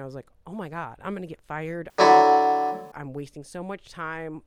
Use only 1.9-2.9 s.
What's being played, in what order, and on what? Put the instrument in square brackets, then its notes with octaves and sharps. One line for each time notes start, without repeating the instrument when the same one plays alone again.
[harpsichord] D3 F#3 E4 F#4 A4